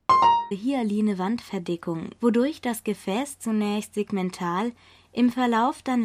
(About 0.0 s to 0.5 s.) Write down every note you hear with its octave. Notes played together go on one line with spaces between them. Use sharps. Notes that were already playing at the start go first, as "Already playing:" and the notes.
C6
A#5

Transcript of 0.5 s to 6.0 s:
hyaline Wandverdickung, wodurch das Gefäß zunächst segmental, im Verlauf dann